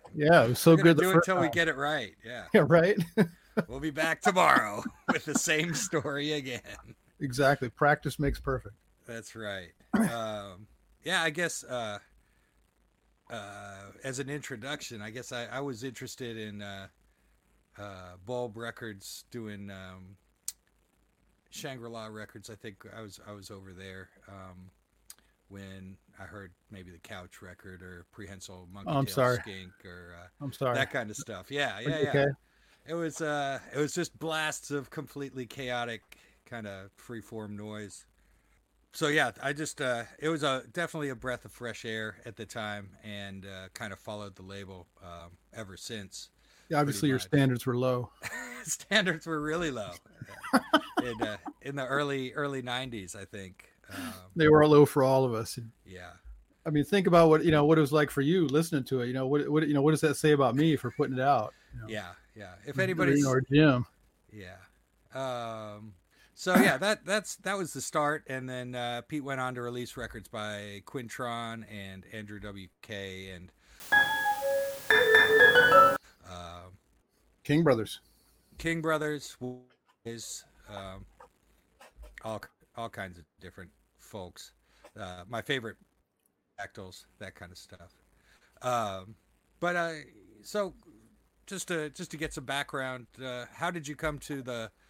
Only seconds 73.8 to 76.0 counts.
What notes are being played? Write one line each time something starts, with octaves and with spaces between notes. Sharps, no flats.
G#5 G#6
A5
G#5
C#5
A4 A6
B4
A4
A6
A4
B4 G#6
B4 F#6
C#5 E6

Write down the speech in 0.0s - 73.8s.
Yeah, it was so good the do it until we get it right. Yeah. Yeah, right. We'll be back tomorrow with the same story again. exactly. Practice makes perfect. That's right. Um, yeah, I guess uh, uh, as an introduction, I guess I, I was interested in uh, uh, Bulb Records doing um, Shangri La Records. I think I was I was over there um, when I heard maybe the Couch record or Prehensile Monkey Oh, I'm Tail sorry. Skink or uh, I'm sorry. that kind of stuff. Yeah, yeah, yeah. okay? It was uh it was just blasts of completely chaotic kind of freeform noise. So yeah, I just uh it was a definitely a breath of fresh air at the time and uh kind of followed the label um ever since. Yeah, obviously your standards were low. Standards were really low in uh, in the early early 90s, I think. Um, They were low for all of us. yeah. I mean, think about what you know what it was like for you listening to it. You know what what you know what does that say about me for putting it out? You know, Yeah, yeah. If anybody's or Jim. Yeah. Um, so yeah, that that's that was the start, and then uh, Pete went on to release records by Quintron and Andrew WK and